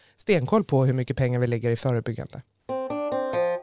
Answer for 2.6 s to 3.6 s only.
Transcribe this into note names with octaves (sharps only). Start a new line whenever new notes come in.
C4
D4
C4
F3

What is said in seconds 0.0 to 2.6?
stenkoll på hur mycket pengar vi lägger i förebyggande.